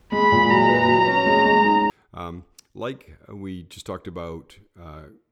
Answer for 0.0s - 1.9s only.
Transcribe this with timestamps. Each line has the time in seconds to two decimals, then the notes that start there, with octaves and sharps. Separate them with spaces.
0.12 G#3 B5
0.32 A#2
0.50 F#3 A#5
0.69 B4
0.88 F#3
1.07 C#4
1.26 G#3
1.45 G#3
1.64 D#4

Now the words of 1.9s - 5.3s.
Um, like we just talked about uh,